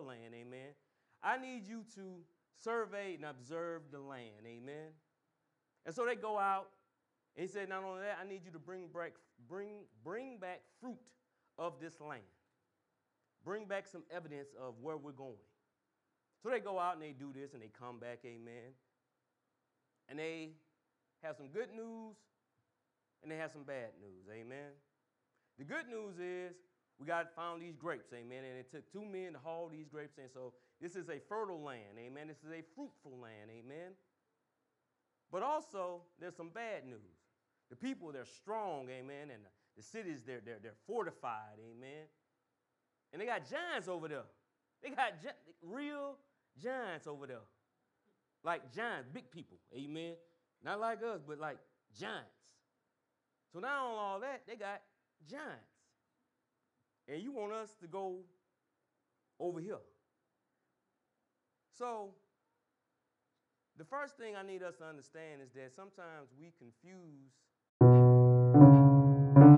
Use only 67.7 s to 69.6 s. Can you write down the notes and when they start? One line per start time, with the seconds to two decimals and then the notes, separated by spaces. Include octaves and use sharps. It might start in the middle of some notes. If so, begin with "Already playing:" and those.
67.81 B2
68.54 D3
68.61 C#3
69.36 C#3
69.41 D3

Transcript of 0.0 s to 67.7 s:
land? Amen. I need you to survey and observe the land. Amen. And so they go out. And he said, not only that, I need you to bring back, bring, bring back fruit of this land. Bring back some evidence of where we're going. So they go out and they do this and they come back, amen. And they have some good news and they have some bad news, amen. The good news is we got found these grapes, amen. And it took two men to haul these grapes in. So this is a fertile land, amen. This is a fruitful land, amen. But also, there's some bad news. The people, they're strong, amen. And the cities, they're, they're, they're fortified, amen. And they got giants over there. They got gi- real giants over there. Like giants, big people, amen. Not like us, but like giants. So now on all that, they got giants. And you want us to go over here. So the first thing I need us to understand is that sometimes we confuse